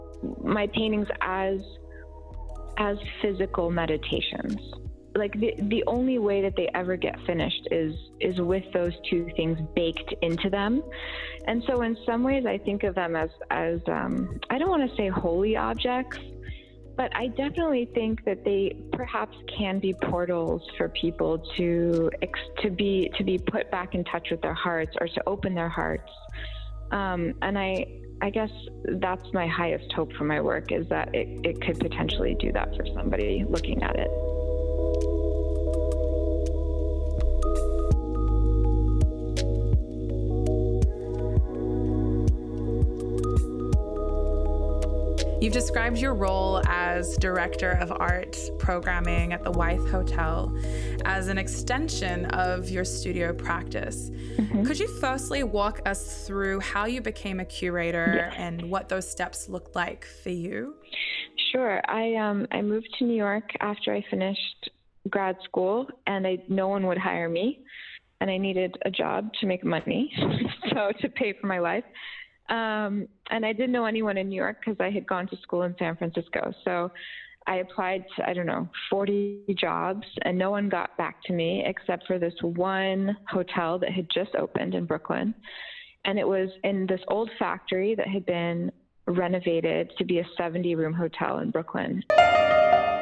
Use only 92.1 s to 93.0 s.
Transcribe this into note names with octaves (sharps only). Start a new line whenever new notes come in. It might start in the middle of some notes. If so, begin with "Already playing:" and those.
Already playing: D5 D#5
F5
D#5
D#5
F5